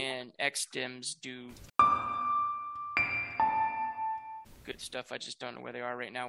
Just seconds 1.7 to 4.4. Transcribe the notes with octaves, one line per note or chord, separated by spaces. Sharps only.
D6
D7
A5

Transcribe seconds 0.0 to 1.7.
And X-Stims do